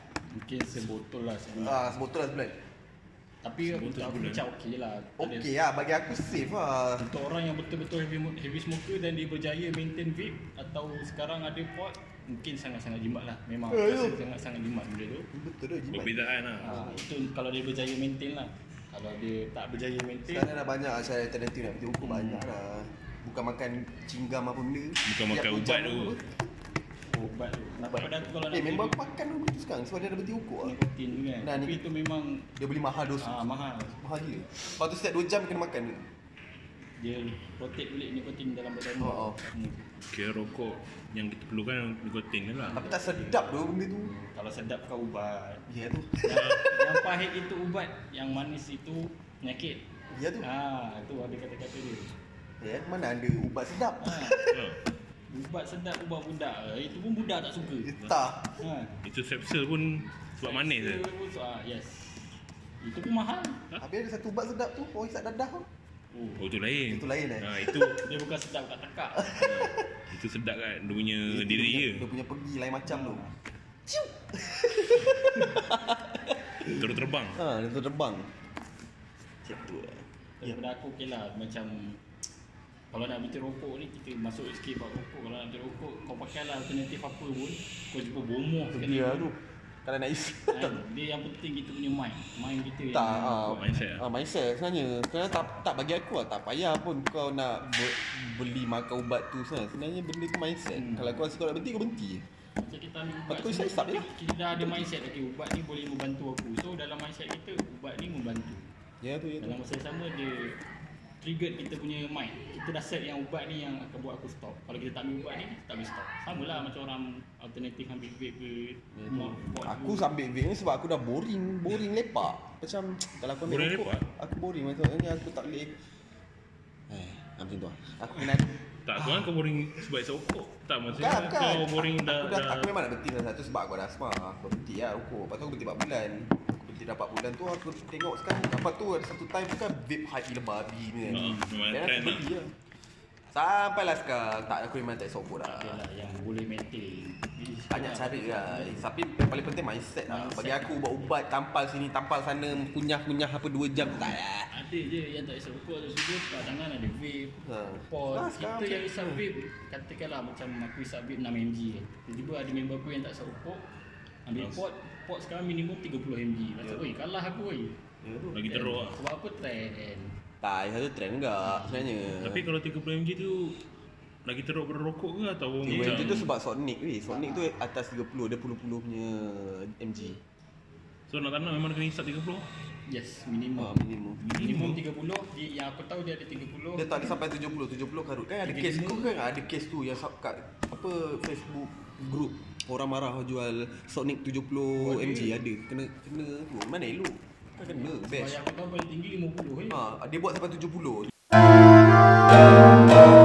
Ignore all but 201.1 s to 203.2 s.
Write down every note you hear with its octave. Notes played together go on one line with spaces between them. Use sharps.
A2 E4 F4
F4 G4
A2 A#3 D#5
A#2 E3 G#3 A#3 E4 D#5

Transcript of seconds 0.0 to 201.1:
Mungkin sebotol lah sebulan. Ah sebotol lah sebulan Tapi untuk aku macam okey lah. Okey lah bagi aku safe lah. Untuk orang yang betul-betul heavy, heavy smoker dan dia berjaya maintain vape Atau sekarang ada pot Mungkin sangat-sangat jimat lah. Memang rasa ya. sangat-sangat jimat benda tu. Betul tu jimat. Perbezaan lah. ha, Itu kalau dia berjaya maintain lah. Kalau dia tak berjaya maintain sekarang dah banyak lah cara alternatif nak pergi ukur banyak lah. Bukan makan cinggam apa benda. Bukan makan ubat tu. Apa. Ubat tu Tapi pada aku kalau eh memang aku makan dulu tu sekarang sebab dia ada berhenti ukur lah nikotin tu kan. Nah, Tapi ni- itu memang dia beli mahal dosis ah, mahal. Mahal gila. Lepas tu setiap 2 jam kena makan. Dia rotate balik nikotin dalam badan Oh, oh. Hmm. Kira rokok yang kita perlukan nikotin je lah. tapi tak sedap tu benda tu. Kalau sedap kau ubat. Ya tu. Yang, yang pahit itu ubat Yang manis itu penyakit. Ya tu. Ah, tu ada kata-kata dia. ya mana ada ubat sedap. Ha, Ha. Ubat sedap ubat budak. Itu pun budak tak suka. tak Ha. Itu sepsil pun sebab manis je. Itu pun- Ah, yes. Itu pun mahal. habis ada satu ubat sedap tu orang isap dadah tu Oh, Oh tu lain. Itu lain, eh? Ha, itu dia bukan sedap kat tekak. itu sedap kan dia punya Dia diri punya, je. dia punya pergi lain macam tu Terus terbang. ha dia terbang macam tu lah Daripada aku okey lah macam kalau nak bincang rokok ni kita masuk sikit bab rokok. Kalau nak bincang rokok kau pakai lah alternatif apa pun. Kau jumpa bomoh sekali dia tu kalau nak isi Kan? Dia yang penting kita punya mind. Mind kita yang tak ah, mindset. ah, mindset sebenarnya. Sebenarnya tak, tak bagi aku lah tak payah pun kau nak ber, beli makan ubat tu sebenarnya. Sebenarnya benda tu mindset. Hmm. kalau kau rasa kau nak berhenti kau berhenti Macam kita ambil ubat Lepas kita, lah. kita dah ada mindset okay, ubat ni boleh membantu aku. So dalam mindset kita ubat ni membantu. Ya tu ya tu. Dalam masa yang sama dia trigger kita punya mind. Kita dah set yang ubat ni yang akan buat aku stop. Kalau kita tak ambil ubat ni kita tak boleh stop. Sama lah macam orang alternatif ambil vape ke pot Aku sambil vape ni sebab aku dah boring Boring lepak. Macam kalau aku ambil Boring rokok, lepak? Aku boring macam ni aku tak boleh Eh, macam tu? Lah Aku kena Tak aku kan kau boring sebab isap rokok. Tak maksudnya Bukan, bukan. kau boring aku, dah, aku, dah, dah aku memang nak berhenti salah satu sebab aku ada asma Aku berhenti lah rokok. Lepas tu aku berhenti 4 bulan Dah 4 bulan tu aku tengok sekarang Lepas tu ada satu time tu kan vape hype gila babi ni. Kan Ha, memang Dan aku trend lah. berhenti lah. Sampailah sekarang Tak aku memang tak rokok dah Okay lah yang boleh maintain. Banyak cara lah. Tapi yang paling penting mindset lah. Bagi aku ubat-ubat Tampal sini Tampal sana Kunyah-kunyah apa 2 jam Tak lah Ada je yang tak isap rokok tu juga kat tangan ada vape Ha. Pot. Ah, Kita sekarang yang macam- isap vape Katakanlah macam aku isap vape 6 mg. Tiba-tiba ada member aku yang tak isap rokok Ambil Yes. pot Pot sekarang minimum 30 mg Rasa oi kalah aku oi. Ya tu. Lagi teruk lah. Sebab apa trend? Tak, satu trend enggak sebenarnya. Tapi kalau 30 mg tu lagi teruk rokok ke atau Dua macam mg tu sebab Sonic weh. Sonic tu atas 30, dia puluh-puluh punya mg. So nak tak nak memang kena hisap 30 Yes Ha, minimum. Minimum. Minimum. 30 dia, Yang aku tahu dia ada 30 Dia tak ada sampai 70, 70 karut. Kan ada kes tu kan, ada kes tu yang sub- kat apa Facebook group orang marah jual Sonic 70 Oh, mg ada. Kena kena tu. Mana elok? Kan kena Sebab best. tahu paling tinggi 50 eh Ha, dia buat sampai 70.